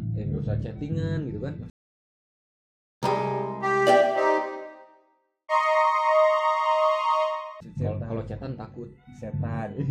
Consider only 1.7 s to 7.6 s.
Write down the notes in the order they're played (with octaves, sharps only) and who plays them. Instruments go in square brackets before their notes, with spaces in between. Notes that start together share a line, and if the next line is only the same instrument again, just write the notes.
[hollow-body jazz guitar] C2 G3 G#3
[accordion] G4
[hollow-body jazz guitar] D5 E5 G5
[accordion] C4 D#4 G4
[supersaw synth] D#5 A#5 C6 C#6